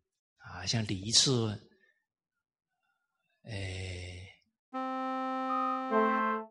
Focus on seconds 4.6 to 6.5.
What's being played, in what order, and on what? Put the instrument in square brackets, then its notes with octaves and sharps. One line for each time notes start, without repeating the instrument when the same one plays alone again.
[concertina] C4
[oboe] D#6
[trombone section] A3 [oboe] C5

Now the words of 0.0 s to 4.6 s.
啊，像理一次，哎，